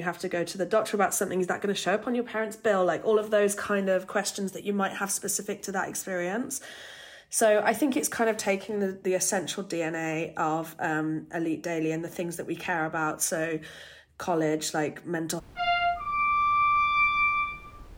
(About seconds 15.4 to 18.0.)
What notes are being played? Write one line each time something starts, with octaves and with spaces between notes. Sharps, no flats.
F5
D6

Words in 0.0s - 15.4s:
you have to go to the doctor about something is that going to show up on your parents bill? Like all of those kind of questions that you might have specific to that experience. So i think it's kind of taking the, the essential dna of um, elite daily and the things that we care about. So college like mental